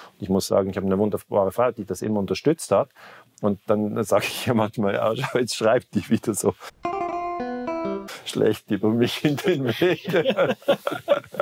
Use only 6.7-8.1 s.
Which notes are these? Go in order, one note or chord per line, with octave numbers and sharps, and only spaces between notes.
F4
G4
F4
E4
F4
B3
E4
G3